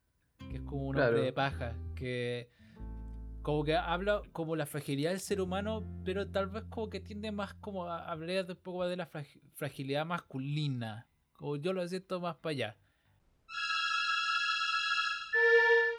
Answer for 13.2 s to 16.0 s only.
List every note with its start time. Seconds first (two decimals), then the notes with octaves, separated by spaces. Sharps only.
13.47 E6 F6 G#6
15.33 A#4 A6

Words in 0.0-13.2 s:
Que es como un Claro. hombre de paja. Que como que habla como la fragilidad del ser humano, pero tal vez como que tiende más como a hablar un poco más de la frag- fragilidad masculina. Como yo lo siento más para allá.